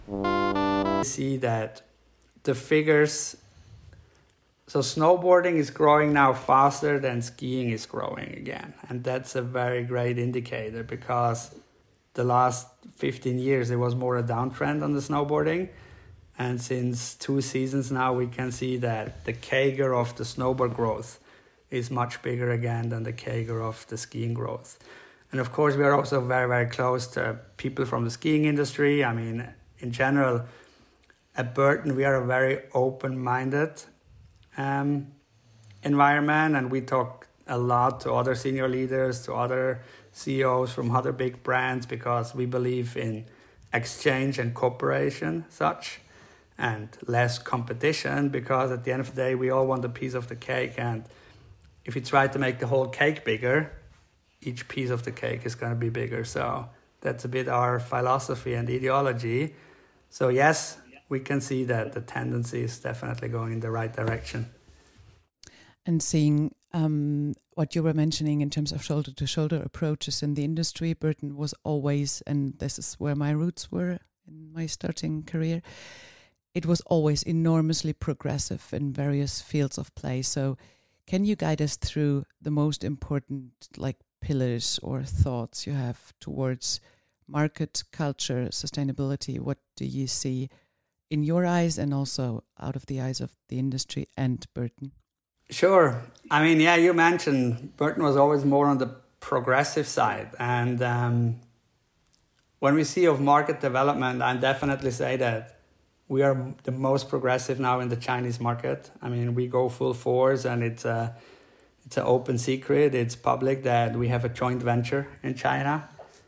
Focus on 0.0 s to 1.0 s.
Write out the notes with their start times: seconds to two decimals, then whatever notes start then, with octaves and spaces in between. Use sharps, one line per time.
0.09 G2
0.24 F4
0.55 D4
0.85 E4